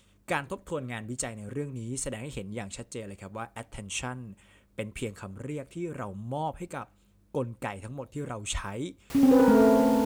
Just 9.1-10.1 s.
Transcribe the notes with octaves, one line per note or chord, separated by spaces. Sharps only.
C#4
C4
B4
A#4
A3